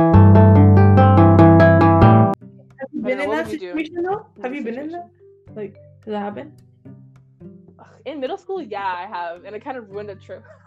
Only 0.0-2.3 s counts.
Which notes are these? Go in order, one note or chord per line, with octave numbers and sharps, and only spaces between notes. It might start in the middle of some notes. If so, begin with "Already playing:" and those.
Already playing: E3
G2 A3
A3
D3
G4
C4
E3
E3
E4
E3
A2 G3